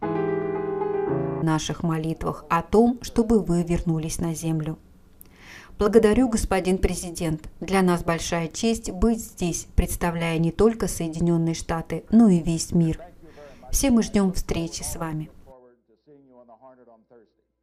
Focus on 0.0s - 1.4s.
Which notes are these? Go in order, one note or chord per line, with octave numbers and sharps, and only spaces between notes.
G#2 E3 G#4
G4
G4
G4
G#4
G4
G#4
G4
E2 C#3 E3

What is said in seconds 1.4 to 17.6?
наших молитвах о том, чтобы вы вернулись на землю. Благодарю, господин президент. Для нас большая честь быть здесь, представляя не только Соединенные Штаты, но и весь мир. Все мы ждем встречи с вами.